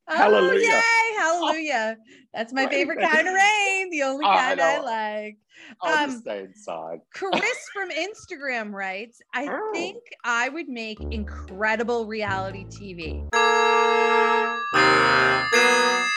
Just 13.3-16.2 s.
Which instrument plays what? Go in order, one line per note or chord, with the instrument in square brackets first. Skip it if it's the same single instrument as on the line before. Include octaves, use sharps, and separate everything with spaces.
[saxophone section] A#3 A4 [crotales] D6 G#6
[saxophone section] D#2 C3 [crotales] D#6 A6 C7
[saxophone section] F#3 A#3 B3 [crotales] G#6 C7 E7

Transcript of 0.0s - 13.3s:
Oh, Hallelujah. yay, hallelujah. That's my Rain, favorite kind of rain. The only Oh, I kind I, know. like. I'll Um, just stay inside. Chris from Instagram writes, I Oh. think I would make incredible reality TV.